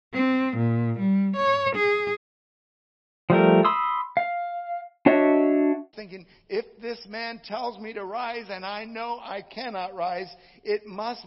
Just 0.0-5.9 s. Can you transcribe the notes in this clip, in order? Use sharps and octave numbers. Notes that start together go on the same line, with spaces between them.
C4
A#2
G3
C#5
G#4
F3 G3 A3 A#4
B5 C6 D#6 E6
F5
D4 F#4 C#5 D#5 E5